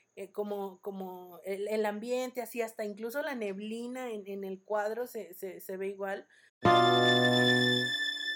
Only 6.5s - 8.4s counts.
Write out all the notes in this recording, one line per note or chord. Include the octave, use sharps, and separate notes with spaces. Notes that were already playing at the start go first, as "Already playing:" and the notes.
B2 D4 F4 D#5 A6